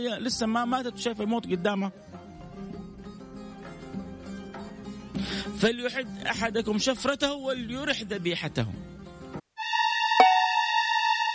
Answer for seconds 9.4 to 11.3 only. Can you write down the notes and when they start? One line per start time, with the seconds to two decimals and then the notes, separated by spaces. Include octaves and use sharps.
9.56 A5 A#5
10.20 F#5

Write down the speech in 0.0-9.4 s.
لسه ما ماتت وشايف الموت قدامها. فليحد أحدكم شفرته وليرح ذبيحته.